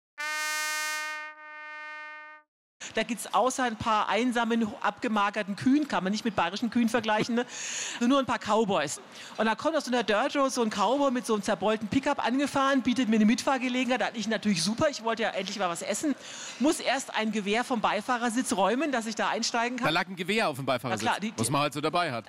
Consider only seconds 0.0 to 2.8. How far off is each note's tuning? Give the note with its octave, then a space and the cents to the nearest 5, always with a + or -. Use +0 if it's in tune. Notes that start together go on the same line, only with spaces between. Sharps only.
D#4 -30
D#4 -40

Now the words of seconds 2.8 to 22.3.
Da gibt's außer ein paar einsamen, abgemagerten Kühen, kann man nicht mit bayerischen Kühen vergleichen, ne? nur ein paar Cowboys. Und da kommt aus so einer Dirt Road so ein Cowboy mit so einem zerbeulten Pickup angefahren, bietet mir eine Mitfahrgelegenheit. Da hatte ich natürlich super, ich wollte ja endlich mal was essen. Muss erst ein Gewehr vom Beifahrersitz räumen, dass ich da einsteigen kann. Da lag ein Gewehr auf dem Beifahrersitz, klar, die- was man halt so dabei hat.